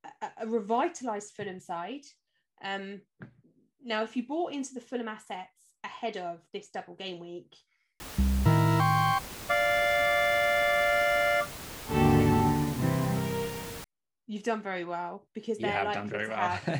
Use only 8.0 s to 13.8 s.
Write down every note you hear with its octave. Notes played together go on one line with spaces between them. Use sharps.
C2
A2 D#3 E4 A#4
G5 C6 C#6
D5 F5
G#1 D#2 D3 F#4 G4 A4
D3
G2 C3 E3 C4
A#4